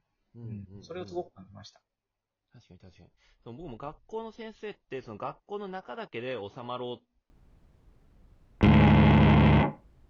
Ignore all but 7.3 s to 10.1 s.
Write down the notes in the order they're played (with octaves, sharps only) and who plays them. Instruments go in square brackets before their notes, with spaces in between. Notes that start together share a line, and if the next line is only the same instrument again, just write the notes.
[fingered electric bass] D2 G#2